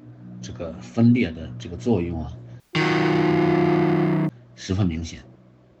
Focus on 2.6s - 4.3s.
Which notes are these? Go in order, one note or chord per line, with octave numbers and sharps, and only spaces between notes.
D#3 F#3 F4